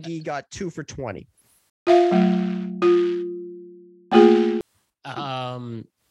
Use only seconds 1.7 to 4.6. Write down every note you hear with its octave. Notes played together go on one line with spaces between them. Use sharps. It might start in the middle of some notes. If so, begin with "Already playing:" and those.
F4 E5 F5
F#3 A3
F4
A3 A#3 F4 G#4